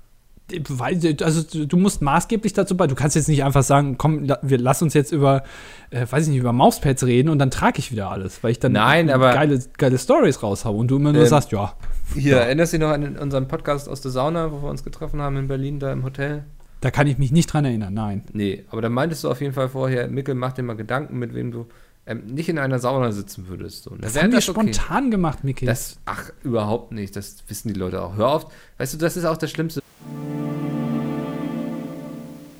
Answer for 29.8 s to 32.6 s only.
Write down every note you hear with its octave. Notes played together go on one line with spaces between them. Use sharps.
D#2 D3 E3 A#3 C4 D4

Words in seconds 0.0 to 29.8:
Also du musst maßgeblich dazu bei. Du kannst jetzt nicht einfach sagen, komm, wir lass uns jetzt über, äh, weiß ich nicht, über Mauspads reden und dann trage ich wieder alles, weil ich dann Nein, aber- geile, geile Stories raushaue und du immer nur Ähm, sagst, ja, Hier, Ja. erinnerst du dich noch an unseren Podcast aus der Sauna, wo wir uns getroffen haben in Berlin, da im Hotel? Da kann ich mich nicht dran erinnern, nein. Nee, aber da meintest du auf jeden Fall vorher, Mickel, mach dir mal Gedanken, mit wem du ähm, nicht in einer Sauna sitzen würdest. So. Das Wär haben wir okay. spontan gemacht, Mickel. Das, ach, überhaupt nicht. Das wissen die Leute auch. Hör auf. Weißt du, das ist auch das Schlimmste.